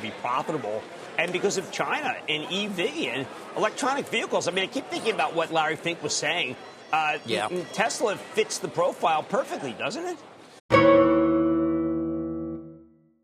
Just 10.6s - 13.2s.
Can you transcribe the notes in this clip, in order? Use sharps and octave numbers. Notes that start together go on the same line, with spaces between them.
D#2 E3 C#5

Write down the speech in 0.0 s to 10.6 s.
to be profitable and because of China and EV and electronic vehicles. I mean, I keep thinking about what Larry Fink was saying. Uh, yeah. Tesla fits the profile perfectly, doesn't it?